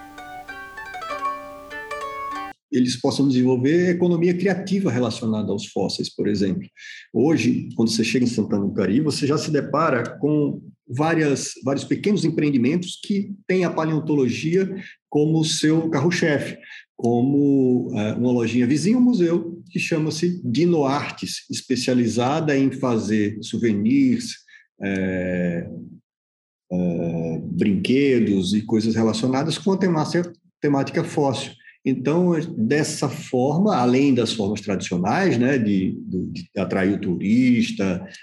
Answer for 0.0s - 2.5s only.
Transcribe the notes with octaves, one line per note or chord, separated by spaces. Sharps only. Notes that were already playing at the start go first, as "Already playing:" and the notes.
Already playing: D4 G4
F#5
C#4 G4 G5
A5
G5
F#5
E5
C#4 E4 G4 D5
C#5
D5
D4 A4
D5
C#5
D4 G4